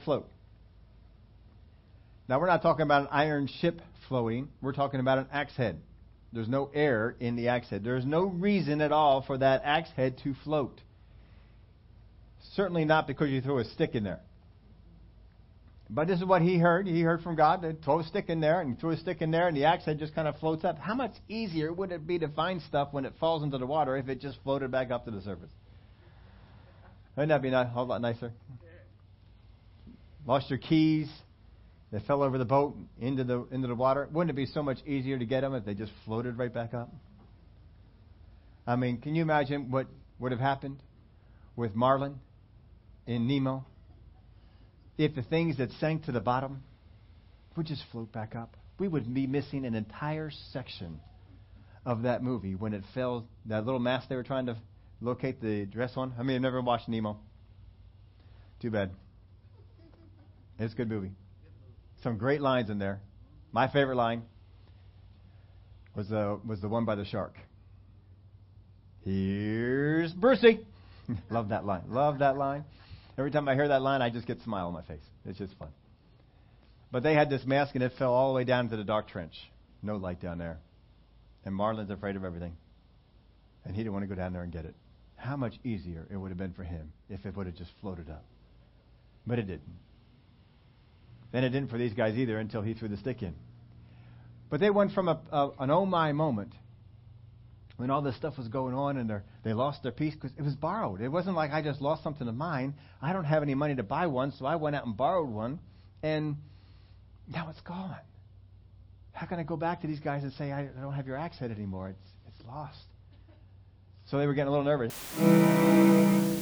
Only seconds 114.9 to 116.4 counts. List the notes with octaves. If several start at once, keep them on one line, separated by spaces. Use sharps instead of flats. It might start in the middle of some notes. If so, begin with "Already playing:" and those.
C#3 E3 G3 A3 D#4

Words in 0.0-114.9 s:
float. Now, we're not talking about an iron ship floating. We're talking about an axe head. There's no air in the axe head. There's no reason at all for that axe head to float. Certainly not because you threw a stick in there. But this is what he heard. He heard from God to throw a stick in there and threw a stick in there, and the axe head just kind of floats up. How much easier would it be to find stuff when it falls into the water if it just floated back up to the surface? Wouldn't that be a whole lot nicer? Lost your keys. They fell over the boat into the into the water. Wouldn't it be so much easier to get them if they just floated right back up? I mean, can you imagine what would have happened with Marlin in Nemo if the things that sank to the bottom would just float back up? We would be missing an entire section of that movie when it fell. That little mast they were trying to locate the dress on? I mean, I've never watched Nemo. Too bad. It's a good movie. Some great lines in there. My favorite line was the was the one by the shark. Here's Brucey. Love that line. Love that line. Every time I hear that line, I just get a smile on my face. It's just fun. But they had this mask and it fell all the way down to the dark trench. No light down there. And Marlin's afraid of everything. And he didn't want to go down there and get it how much easier it would have been for him if it would have just floated up. But it didn't. And it didn't for these guys either until he threw the stick in. But they went from a, a, an oh my moment when all this stuff was going on and they lost their peace because it was borrowed. It wasn't like I just lost something of mine. I don't have any money to buy one, so I went out and borrowed one, and now it's gone. How can I go back to these guys and say I don't have your axe head anymore? It's it's lost. So they were getting a little nervous.